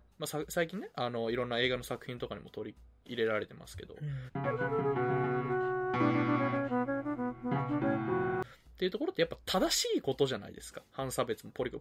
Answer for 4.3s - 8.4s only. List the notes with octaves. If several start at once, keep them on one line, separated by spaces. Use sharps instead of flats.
C#3
B2 C#5
A4
C#3 B4
A4
C#3
G#4
B2 F#4
C#3
B2
G#4
F#4
B2
A2 D4
D4
D4
C#4
C#4
B3
C#4
D4
B3
B3
C#3
B2
D4
A2 C#4
F2 F#4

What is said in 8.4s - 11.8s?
ていうところってやっぱ正しいことじゃないですか。反差別もポリコレ。